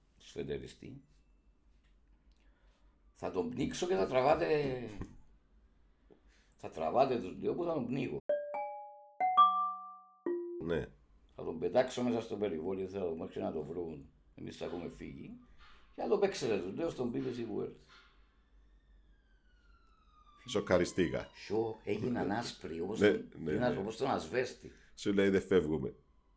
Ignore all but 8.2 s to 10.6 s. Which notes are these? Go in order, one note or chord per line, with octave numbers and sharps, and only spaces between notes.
D5
G#5
F#5
D6
F4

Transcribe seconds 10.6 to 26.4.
Ναι. Θα τον πετάξω μέσα στο περιβόλιο, θα τον μέχρι να το βρουν. Εμείς θα έχουμε φύγει. Και θα το παίξετε τους δύο στον BBC World. Σοκαριστήκα. Σο, έγιναν άσπροι όπως ναι, ναι, ναι. τον ασβέστη. Σου λέει δεν φεύγουμε.